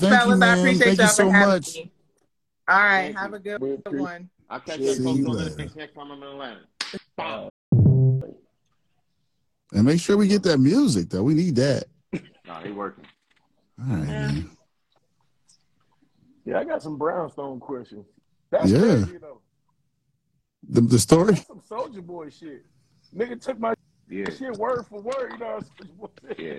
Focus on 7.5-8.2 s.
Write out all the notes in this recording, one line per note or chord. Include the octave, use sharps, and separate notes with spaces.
A#2
G2
C3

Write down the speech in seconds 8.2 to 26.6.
right. And make sure we get that music though. We need that. Nah, they working. All right, man. Yeah, I got some brownstone questions. That's Yeah. crazy though. The, the story? That's some Soulja Boy shit. Nigga took my Yeah, shit word for word. You know, Soulja Boy said. yeah,